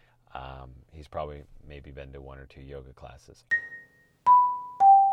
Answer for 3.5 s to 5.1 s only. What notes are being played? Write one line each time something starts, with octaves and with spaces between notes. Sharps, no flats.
A#6
B5
G5